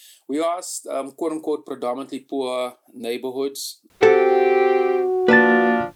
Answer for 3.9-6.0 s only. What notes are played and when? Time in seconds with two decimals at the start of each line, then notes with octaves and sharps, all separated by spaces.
4.03 C4 F#4 G4 A4 F#5
5.28 F3 A#3 D4 F4 B4 A5 A6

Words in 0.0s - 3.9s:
we asked um, quote unquote predominantly poor neighborhoods.